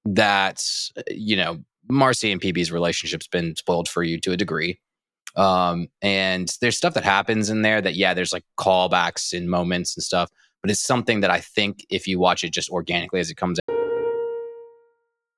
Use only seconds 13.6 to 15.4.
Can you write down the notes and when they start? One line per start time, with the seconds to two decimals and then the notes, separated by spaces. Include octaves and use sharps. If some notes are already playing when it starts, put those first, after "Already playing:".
13.68 A#4
13.82 A#4
13.96 A#4